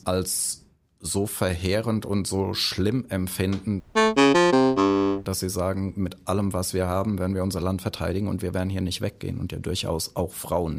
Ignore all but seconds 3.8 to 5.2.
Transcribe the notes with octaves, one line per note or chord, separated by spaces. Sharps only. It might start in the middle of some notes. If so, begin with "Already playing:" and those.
A3
C#3
F3
C3
G2